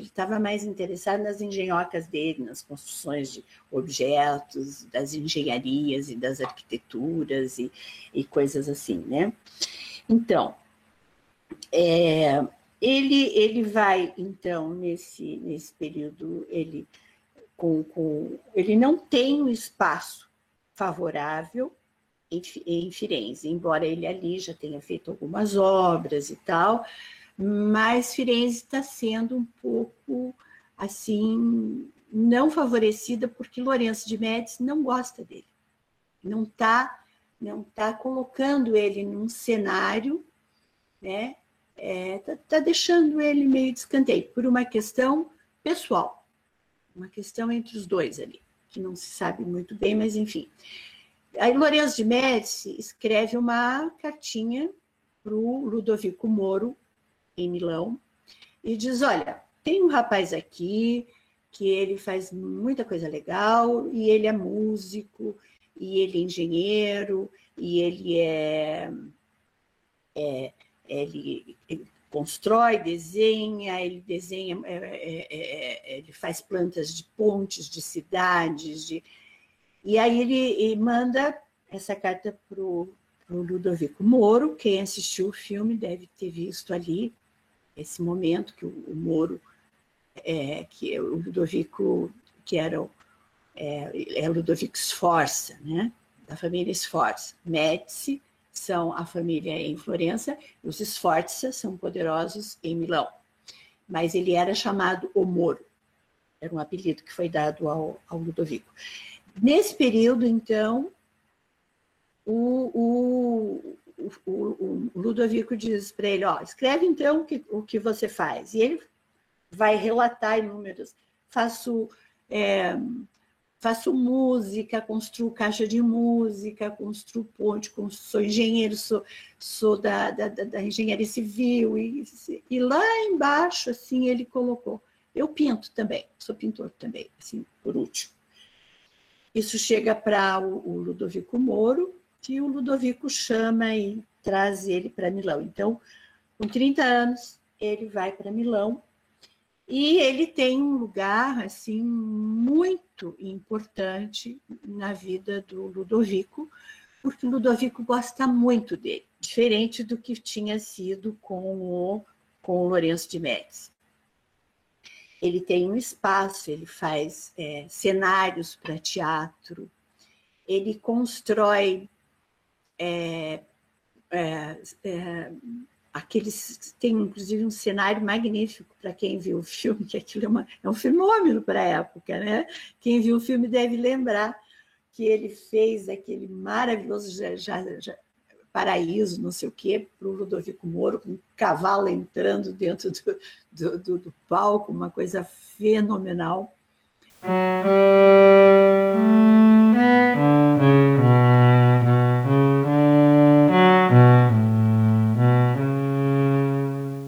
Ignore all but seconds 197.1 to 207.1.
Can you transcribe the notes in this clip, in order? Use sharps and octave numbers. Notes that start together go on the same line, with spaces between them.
F#3
G3
A3
B3
D3
C#3
B2
B2
C#3
D3
F#3
B2
A2
B2
C#3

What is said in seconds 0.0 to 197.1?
ele estava mais interessado nas engenhocas dele, nas construções de objetos, das engenharias e das arquiteturas e, e coisas assim, né? Então, é, ele, ele vai, então, nesse, nesse período, ele, com, com, ele não tem um espaço favorável em, Firenze, embora ele ali já tenha feito algumas obras e tal, mas Firenze está sendo um pouco, assim, não favorecida porque Lourenço de Médici não gosta dele, não está não tá colocando ele num cenário, né, é, tá, tá deixando ele meio de escanteio, por uma questão pessoal, uma questão entre os dois ali, que não se sabe muito bem, mas enfim. Aí Lourenço de Médici escreve uma cartinha para o Ludovico Moro, em Milão, e diz: Olha, tem um rapaz aqui que ele faz muita coisa legal, e ele é músico, e ele é engenheiro, e ele é, é ele, ele constrói, desenha, ele desenha, é, é, é, ele faz plantas de pontes, de cidades, de... e aí ele, manda essa carta para o Ludovico Moro, quem assistiu o filme deve ter visto ali esse momento que o, o Moro, é, que o Ludovico, que era o, é, é Ludovico Sforza, né, da família Sforza, Médici, são a família em Florença, os Sforza são poderosos em Milão. Mas ele era chamado O Moro, era um apelido que foi dado ao, ao Ludovico. Nesse período, então, o, o, o, o Ludovico diz para ele: ó, escreve então o que, o que você faz. E ele vai relatar inúmeros. Faço. É, faço música, construo caixa de música, construo ponte, sou engenheiro, sou, sou da, da, da engenharia civil, e, e lá embaixo, assim, ele colocou, eu pinto também, sou pintor também, assim, por último. Isso chega para o, o Ludovico Moro, que o Ludovico chama e traz ele para Milão. Então, com 30 anos, ele vai para Milão e ele tem um lugar assim muito importante na vida do Ludovico, porque o Ludovico gosta muito dele, diferente do que tinha sido com o, com o Lourenço de Médici. Ele tem um espaço, ele faz é, cenários para teatro, ele constrói é, é, é aqueles tem inclusive um cenário magnífico para quem viu o filme, que aquilo é, uma, é um fenômeno para a época, né? Quem viu o filme deve lembrar que ele fez aquele maravilhoso já, já, já, paraíso, não sei o quê, para o Ludovico Moro, com um cavalo entrando dentro do, do, do, do palco, uma coisa fenomenal.